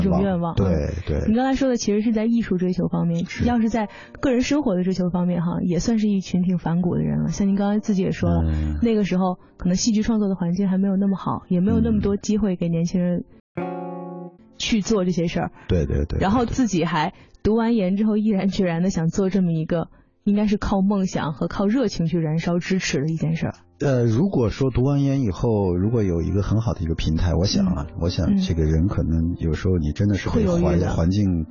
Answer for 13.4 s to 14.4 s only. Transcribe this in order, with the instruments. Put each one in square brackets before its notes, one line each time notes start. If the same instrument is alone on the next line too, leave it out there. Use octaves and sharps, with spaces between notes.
[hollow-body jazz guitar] F3 C#4 F#4